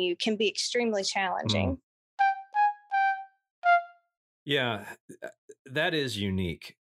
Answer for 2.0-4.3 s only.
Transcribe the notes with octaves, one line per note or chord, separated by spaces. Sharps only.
G5
G#5
G5
F5